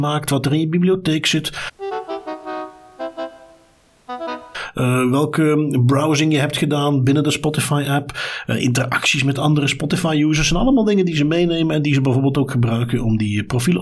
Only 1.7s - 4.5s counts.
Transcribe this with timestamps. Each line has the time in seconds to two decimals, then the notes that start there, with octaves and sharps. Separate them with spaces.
1.81 G4
1.91 F#4 A4
2.09 E4 G4
2.27 D#4 F#4
2.45 D#4 F#4
2.99 C4 E4
3.18 C4 E4
4.09 B3
4.20 E4
4.27 B3 D#4